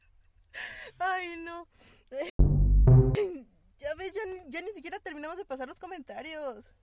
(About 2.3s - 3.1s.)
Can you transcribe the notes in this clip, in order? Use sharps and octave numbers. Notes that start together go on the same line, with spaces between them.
G1
C3